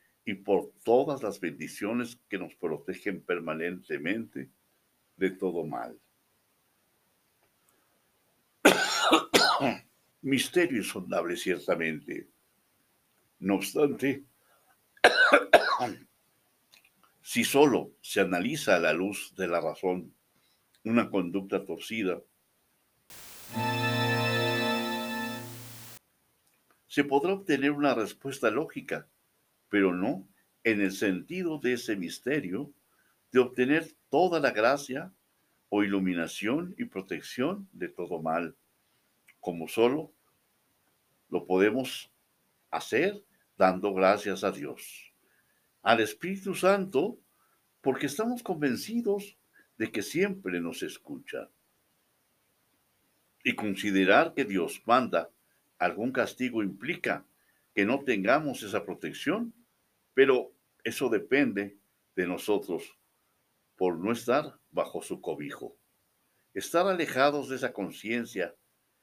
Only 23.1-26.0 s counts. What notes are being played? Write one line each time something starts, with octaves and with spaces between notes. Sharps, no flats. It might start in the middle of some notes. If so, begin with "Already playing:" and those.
A#2 C4 D#5 A5 E6 A6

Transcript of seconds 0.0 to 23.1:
y por todas las bendiciones que nos protegen permanentemente de todo mal. Misterio insondable, ciertamente. No obstante, si solo se analiza a la luz de la razón una conducta torcida,